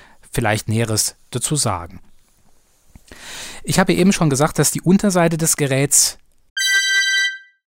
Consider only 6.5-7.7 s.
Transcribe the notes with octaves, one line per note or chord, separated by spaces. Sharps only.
G6 B6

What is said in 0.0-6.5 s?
vielleicht Näheres dazu sagen. Ich habe eben schon gesagt, dass die Unterseite des Geräts